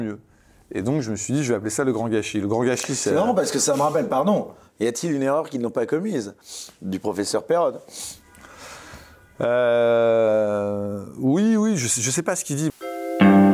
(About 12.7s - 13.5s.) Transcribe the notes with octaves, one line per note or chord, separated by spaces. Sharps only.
E4 G4 C5 F5
G2 E4 G4 C5 F5